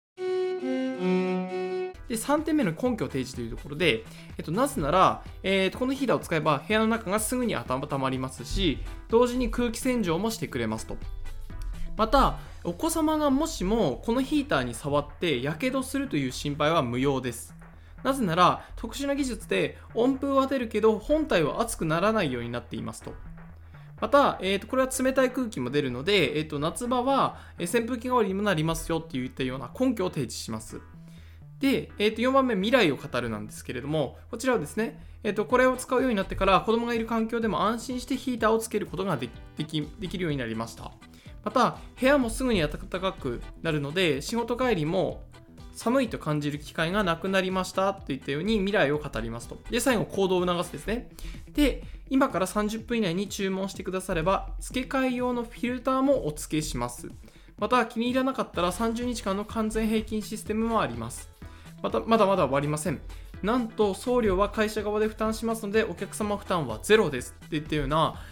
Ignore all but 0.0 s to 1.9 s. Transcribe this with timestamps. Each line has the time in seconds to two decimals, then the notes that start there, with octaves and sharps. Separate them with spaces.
0.20 F#4
0.62 C4
0.99 F#3
1.51 F#4